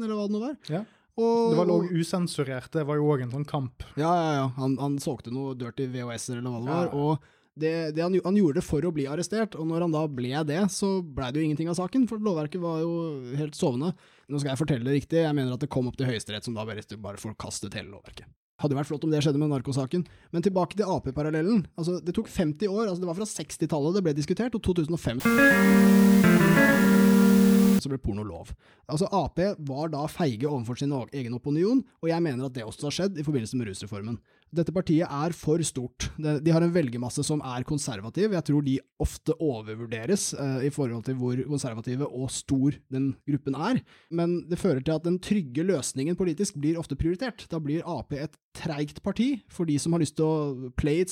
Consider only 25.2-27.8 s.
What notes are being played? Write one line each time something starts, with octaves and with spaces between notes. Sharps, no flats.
A#3
C#4
G3 A#3
F3 A3
E3 G3
A3 C#4
C#4
G3 A#3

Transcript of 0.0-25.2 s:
eller hva det nå var. Ja. Og, Det var lov usensurert, det var jo òg en sånn kamp. ja, ja, ja. Han, han solgte noe dirty VHS-er eller hva det var. ja. Og det, det han, han gjorde det for å bli arrestert, og når han da ble det, så blei det jo ingenting av saken, for lovverket var jo helt sovende. Nå skal jeg fortelle det riktig, jeg mener at det kom opp til Høyesterett, som da bare, bare forkastet hele lovverket. Hadde vært flott om det skjedde med narkosaken. Men tilbake til Ap-parallellen. Altså, det tok 50 år, altså det var fra 60-tallet det ble diskutert, og 2005